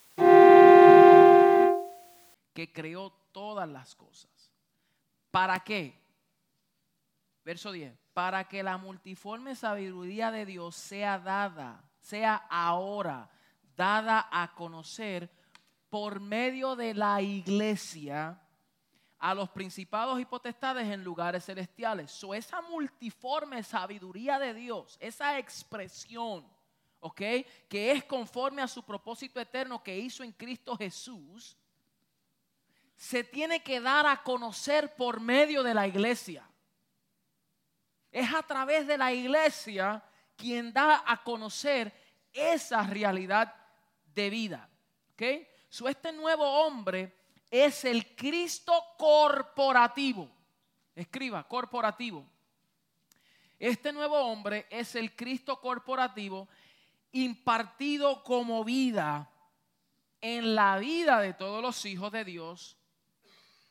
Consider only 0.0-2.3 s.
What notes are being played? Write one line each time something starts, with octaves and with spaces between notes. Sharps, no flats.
F4 G4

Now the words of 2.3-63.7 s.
que creó todas las cosas. ¿Para qué? Verso 10 para que la multiforme sabiduría de Dios sea dada, sea ahora dada a conocer por medio de la iglesia a los principados y potestades en lugares celestiales. So, esa multiforme sabiduría de Dios, esa expresión, ¿ok? Que es conforme a su propósito eterno que hizo en Cristo Jesús, se tiene que dar a conocer por medio de la iglesia. Es a través de la iglesia quien da a conocer esa realidad de vida. ¿Ok? este nuevo hombre es el Cristo corporativo. Escriba, corporativo. Este nuevo hombre es el Cristo corporativo impartido como vida en la vida de todos los hijos de Dios,